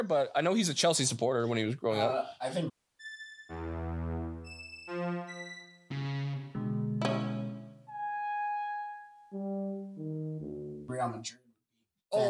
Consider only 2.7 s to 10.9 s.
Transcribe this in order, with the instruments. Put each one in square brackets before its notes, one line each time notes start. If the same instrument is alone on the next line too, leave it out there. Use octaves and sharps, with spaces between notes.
[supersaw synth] A6
E2
E7
F3
B6
[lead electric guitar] C#3
[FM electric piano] B2 D3 G#3
[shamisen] C#4 E4
[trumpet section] G#5
[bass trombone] G3
D#3
D2